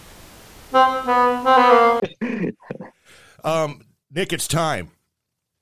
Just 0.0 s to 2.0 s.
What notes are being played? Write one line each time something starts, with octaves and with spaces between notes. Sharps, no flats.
C4
B3
C4
B3
A#3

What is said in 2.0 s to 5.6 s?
it. Um, Nick, it's time.